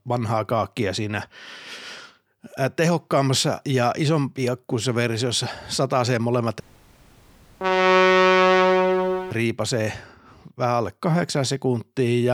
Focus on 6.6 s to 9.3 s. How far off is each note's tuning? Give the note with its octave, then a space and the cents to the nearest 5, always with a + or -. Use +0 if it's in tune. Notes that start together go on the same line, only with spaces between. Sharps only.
F#3 +5